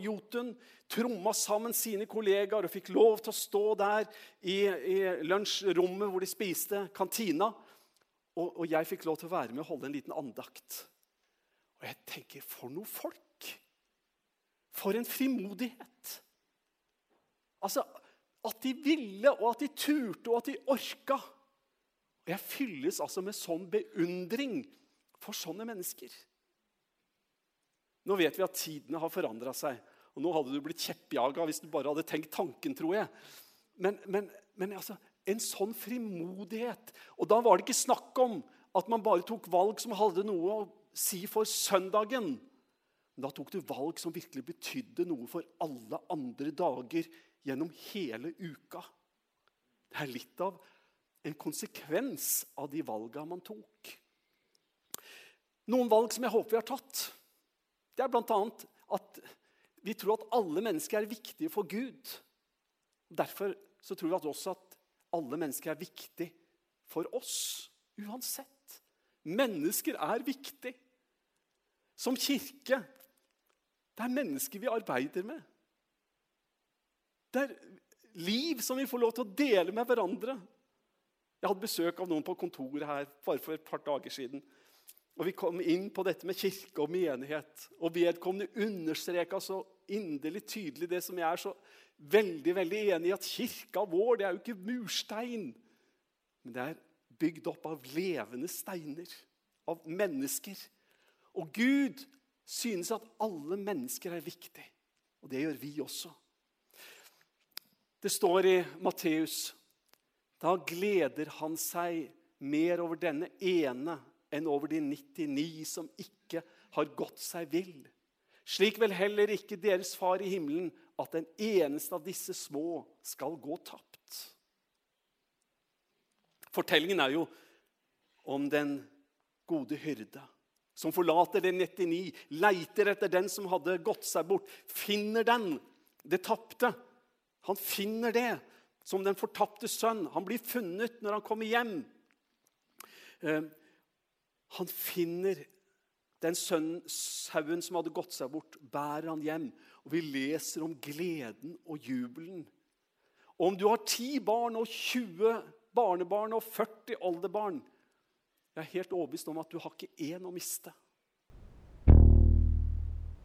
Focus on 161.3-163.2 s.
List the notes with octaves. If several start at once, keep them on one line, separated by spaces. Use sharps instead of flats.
D#1